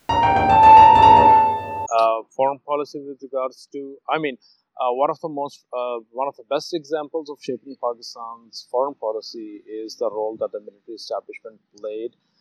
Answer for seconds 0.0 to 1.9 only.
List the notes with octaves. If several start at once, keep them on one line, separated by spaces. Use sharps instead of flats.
A#5
G5
G5
A5
A5
A#5
A5
A#5
A5